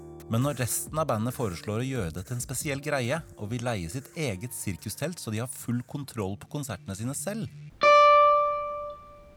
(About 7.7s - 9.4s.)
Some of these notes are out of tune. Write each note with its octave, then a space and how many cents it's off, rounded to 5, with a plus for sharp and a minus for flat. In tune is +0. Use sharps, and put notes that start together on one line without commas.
D5 +0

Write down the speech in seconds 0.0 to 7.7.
Men når resten av bandet foreslår å gjøre det til en spesiell greie, og vil leie sitt eget sirkustelt så de har full kontroll på konsertene sine selv,